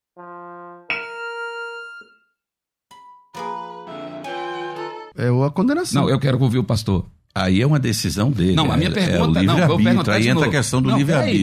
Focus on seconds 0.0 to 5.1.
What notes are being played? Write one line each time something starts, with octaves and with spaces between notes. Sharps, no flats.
F3
A#4 F6 E7
B5
F3 A#3 G#4 B4
F2 D3 E5
C#4 F4 B4 G5 G#5
D#4 A4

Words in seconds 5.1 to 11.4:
É a condenação. Não, eu quero ouvir o pastor. Aí é uma decisão dele. Não, a minha é, pergunta é o não, eu Aí de entra a questão do livre-arbítrio.